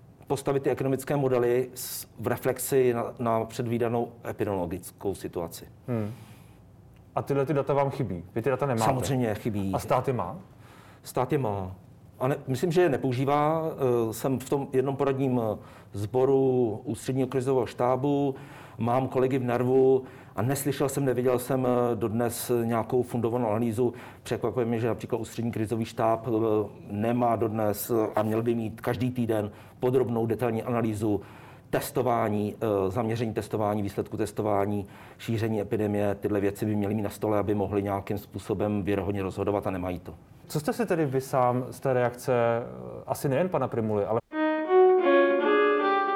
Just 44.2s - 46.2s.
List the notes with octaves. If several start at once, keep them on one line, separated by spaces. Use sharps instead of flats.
D#4
F#4
C#4 F4
D4 G#4
G4